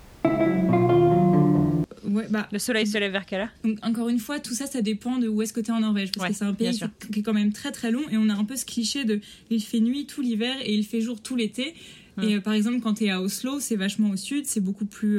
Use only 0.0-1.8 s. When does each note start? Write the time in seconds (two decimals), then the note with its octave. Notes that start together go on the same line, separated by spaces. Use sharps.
0.25 C#2 E4
0.41 E4
0.46 F#3
0.69 B2 F4
0.89 D#2 F4
1.11 F#3
1.33 D3
1.55 E2